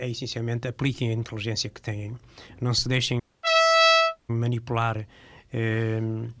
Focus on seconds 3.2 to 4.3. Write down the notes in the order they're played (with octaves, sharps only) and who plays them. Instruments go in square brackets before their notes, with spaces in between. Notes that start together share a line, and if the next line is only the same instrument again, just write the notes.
[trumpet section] E5